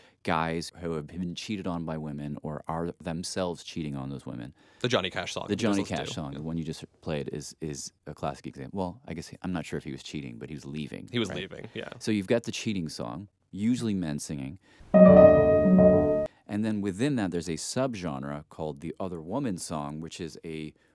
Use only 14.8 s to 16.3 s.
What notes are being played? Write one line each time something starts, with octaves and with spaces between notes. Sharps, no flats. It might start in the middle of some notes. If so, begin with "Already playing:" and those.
F#3 D#5
D2 D5
D#5
D2
D2
D2
F#3
D2 D#5
D2